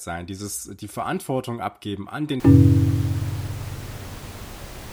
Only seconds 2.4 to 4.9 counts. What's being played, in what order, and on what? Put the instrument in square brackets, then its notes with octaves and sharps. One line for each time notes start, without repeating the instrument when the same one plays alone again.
[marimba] F#2 A2 C#3 C#4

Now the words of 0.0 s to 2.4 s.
sein, dieses, die Verantwortung abgeben an den